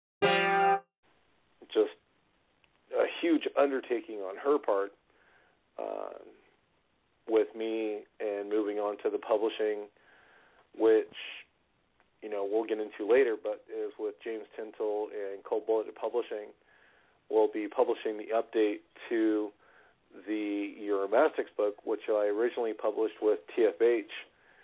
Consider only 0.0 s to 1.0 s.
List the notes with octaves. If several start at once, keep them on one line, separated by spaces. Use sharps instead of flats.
F3 G3 G4